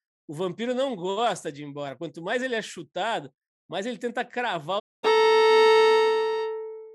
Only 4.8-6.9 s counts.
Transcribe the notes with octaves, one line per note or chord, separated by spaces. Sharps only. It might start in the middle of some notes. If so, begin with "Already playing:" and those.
A4 A#5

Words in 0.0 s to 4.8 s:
O vampiro não gosta de ir embora. Quanto mais ele é chutado, mais ele tenta cravar